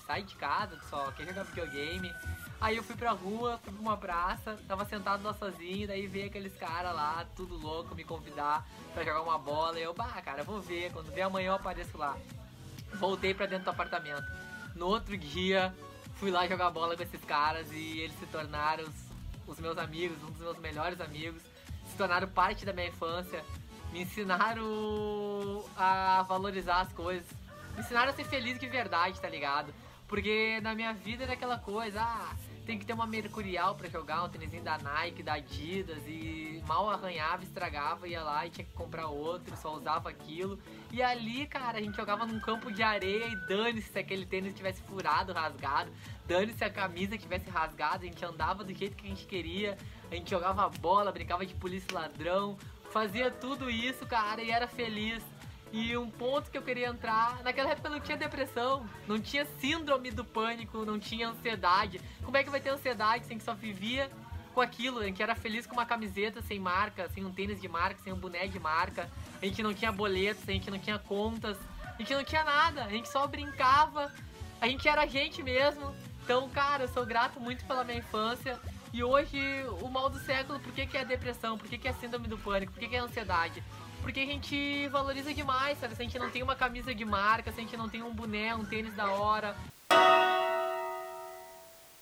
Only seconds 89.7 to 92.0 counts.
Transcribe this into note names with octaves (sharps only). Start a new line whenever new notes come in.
F#4 E5 A#5 D#6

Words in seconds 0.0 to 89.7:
sai de casa, só quer jogar videogame. Aí eu fui pra rua, fui pra uma praça, tava sentado lá sozinho, daí veio aqueles caras lá, tudo louco, me convidar pra jogar uma bola. E eu, bah, cara, vou ver, quando vier amanhã eu apareço lá. Voltei pra dentro do apartamento. No outro dia, fui lá jogar bola com esses caras e eles se tornaram os os meus amigos, um dos meus melhores amigos, se tornaram parte da minha infância, me ensinaram a valorizar as coisas, me ensinaram a ser feliz de verdade, tá ligado? Porque na minha vida era aquela coisa, ah, tem que ter uma Mercurial para jogar, um tênisinho da Nike, da Adidas e mal arranhava, estragava, ia lá e tinha que comprar outro, só usava aquilo. E ali, cara, a gente jogava num campo de areia e dane-se se aquele tênis tivesse furado, rasgado, dane-se se a camisa tivesse rasgado, a gente andava do jeito que a gente queria, a gente jogava bola, brincava de polícia ladrão, fazia tudo isso, cara, e era feliz. E um ponto que eu queria entrar, naquela época não tinha depressão, não tinha síndrome do pânico, não tinha ansiedade. Como é que vai ter ansiedade sem que só vivia com aquilo, em que era feliz com uma camiseta sem marca, sem um tênis de marca, sem um boné de marca. A gente não tinha boletos, a gente não tinha contas, a gente não tinha nada, a gente só brincava, a gente era a gente mesmo. Então, cara, eu sou grato muito pela minha infância. E hoje, o mal do século, por que, que é depressão? Por que, que é síndrome do pânico? Por que, que é ansiedade? Porque a gente valoriza demais, sabe? Se a gente não tem uma camisa de marca, se a gente não tem um boné, um tênis da hora,